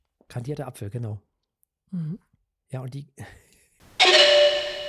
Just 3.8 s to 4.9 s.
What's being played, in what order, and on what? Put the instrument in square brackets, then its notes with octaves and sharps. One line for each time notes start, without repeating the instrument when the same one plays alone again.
[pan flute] F#5
F#4
D#5
D5